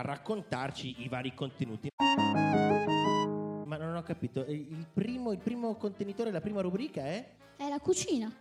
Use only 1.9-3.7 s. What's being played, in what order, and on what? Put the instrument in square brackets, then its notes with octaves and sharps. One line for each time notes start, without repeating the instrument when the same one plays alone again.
[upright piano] C#4 [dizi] A#5
[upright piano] G#2 [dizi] A#5
[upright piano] D#3 [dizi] G#5
[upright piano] G#3 [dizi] F#5
[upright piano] G#4 [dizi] G#5
[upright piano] D#3 [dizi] A#5
[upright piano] G#3 [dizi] B5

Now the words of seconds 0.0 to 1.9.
raccontarci i vari contenuti.